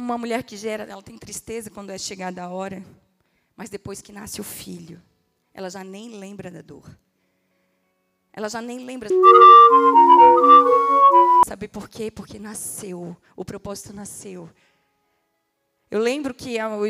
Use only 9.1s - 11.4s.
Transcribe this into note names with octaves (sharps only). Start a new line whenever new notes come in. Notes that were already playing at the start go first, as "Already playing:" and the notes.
Already playing: F#4
A#4 D6
D#6
D6
A#4
C#4 C6
F4 A#5
B5
B4 A#5
D#6
C#4 D6
A#4 C#6
C#5
F4 B5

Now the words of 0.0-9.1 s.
uma mulher que gera, ela tem tristeza quando é chegada a hora, mas depois que nasce o filho, ela já nem lembra da dor. Ela já nem lembra,